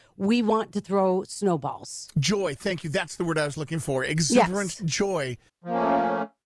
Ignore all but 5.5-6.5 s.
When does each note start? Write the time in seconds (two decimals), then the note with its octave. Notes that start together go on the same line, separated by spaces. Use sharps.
5.64 F3
5.69 A#3
5.74 C#4
5.79 A3